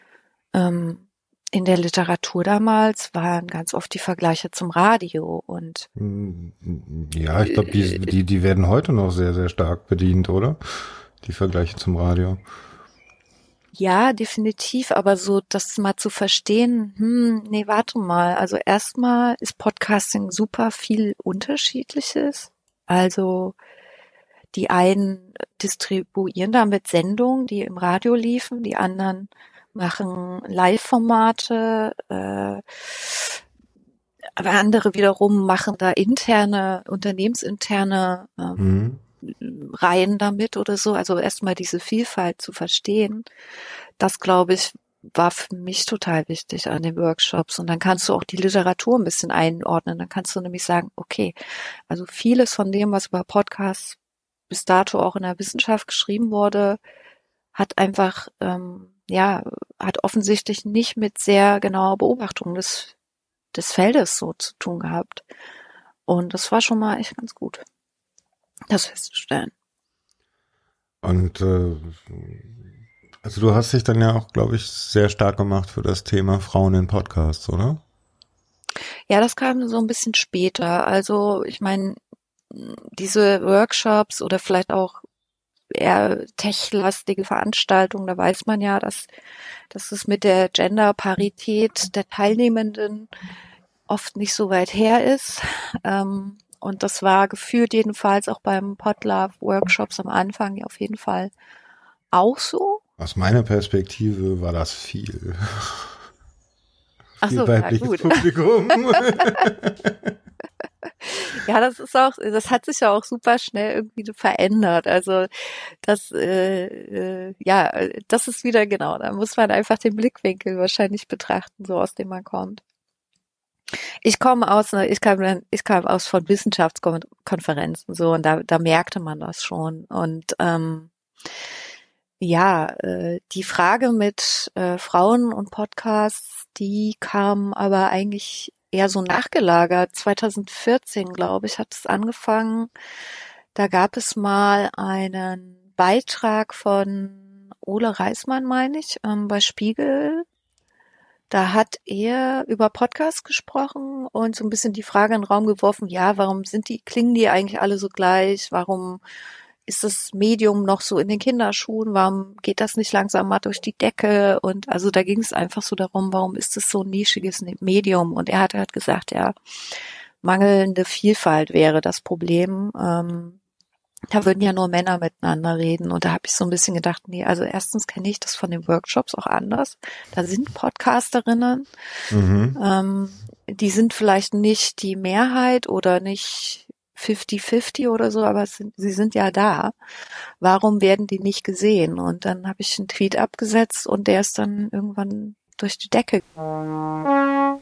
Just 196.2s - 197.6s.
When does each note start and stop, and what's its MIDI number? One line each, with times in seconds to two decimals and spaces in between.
196.37 197.04 51
197.05 197.50 61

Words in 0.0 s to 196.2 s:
ähm, in der Literatur damals waren ganz oft die Vergleiche zum Radio und mm, ja, ich glaube, die, die, die werden heute noch sehr, sehr stark bedient, oder? Die Vergleiche zum Radio. Ja, definitiv, aber so das mal zu verstehen, hm, nee, warte mal. Also erstmal ist Podcasting super viel Unterschiedliches. Also die einen distribuieren damit Sendungen, die im Radio liefen, die anderen machen Live-Formate, äh, aber andere wiederum machen da interne, unternehmensinterne ähm, mhm. Reihen damit oder so. Also erstmal diese Vielfalt zu verstehen, das glaube ich war für mich total wichtig an den Workshops. Und dann kannst du auch die Literatur ein bisschen einordnen. Dann kannst du nämlich sagen, okay, also vieles von dem, was über Podcasts bis dato auch in der Wissenschaft geschrieben wurde, hat einfach, ähm, ja, hat offensichtlich nicht mit sehr genauer Beobachtung des, des Feldes so zu tun gehabt. Und das war schon mal echt ganz gut, das festzustellen. Und äh, also du hast dich dann ja auch, glaube ich, sehr stark gemacht für das Thema Frauen in Podcasts, oder? Ja, das kam so ein bisschen später. Also ich meine, diese Workshops oder vielleicht auch eher techlastige Veranstaltungen, da weiß man ja, dass, dass es mit der Genderparität der Teilnehmenden oft nicht so weit her ist. Ähm, und das war gefühlt jedenfalls auch beim Podlove Workshops am Anfang auf jeden Fall auch so. Aus meiner Perspektive war das viel. Ach so, ja, gut. Publikum. ja, das ist auch, das hat sich ja auch super schnell irgendwie verändert. Also das, äh, äh, ja, das ist wieder genau. Da muss man einfach den Blickwinkel wahrscheinlich betrachten, so aus dem man kommt. Ich komme aus, ich kam, ich kam aus von Wissenschaftskonferenzen so und da, da merkte man das schon und ähm, ja, äh, die Frage mit äh, Frauen und Podcasts, die kam aber eigentlich eher so nachgelagert. 2014, glaube ich, hat es angefangen. Da gab es mal einen Beitrag von Ole Reismann, meine ich, ähm, bei Spiegel. Da hat er über Podcasts gesprochen und so ein bisschen die Frage in den Raum geworfen, ja, warum sind die, klingen die eigentlich alle so gleich? Warum ist das Medium noch so in den Kinderschuhen? Warum geht das nicht langsam mal durch die Decke? Und also da ging es einfach so darum, warum ist es so ein nischiges Medium? Und er hat halt gesagt, ja, mangelnde Vielfalt wäre das Problem. Ähm, da würden ja nur Männer miteinander reden. Und da habe ich so ein bisschen gedacht, nee, also erstens kenne ich das von den Workshops auch anders. Da sind Podcasterinnen. Mhm. Ähm, die sind vielleicht nicht die Mehrheit oder nicht 50-50 oder so, aber sind, sie sind ja da. Warum werden die nicht gesehen? Und dann habe ich einen Tweet abgesetzt und der ist dann irgendwann durch die Decke